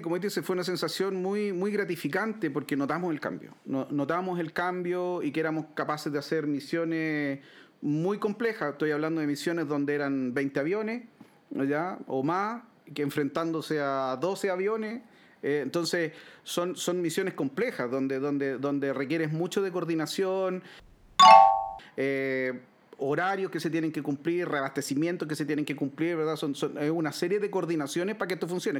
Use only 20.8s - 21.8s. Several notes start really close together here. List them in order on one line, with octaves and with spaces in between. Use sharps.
C#6 F#5 A5 E5 G5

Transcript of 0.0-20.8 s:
como dices, fue una sensación muy, muy gratificante porque notamos el cambio, notamos el cambio y que éramos capaces de hacer misiones muy complejas, estoy hablando de misiones donde eran 20 aviones, ¿ya? O más, que enfrentándose a 12 aviones eh, entonces, son, son misiones complejas donde, donde, donde requieres mucho de coordinación,